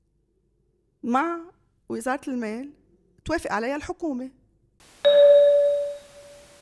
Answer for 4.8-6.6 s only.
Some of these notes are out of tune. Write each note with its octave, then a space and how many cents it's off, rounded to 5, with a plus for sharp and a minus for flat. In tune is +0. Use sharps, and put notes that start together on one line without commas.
D5 -35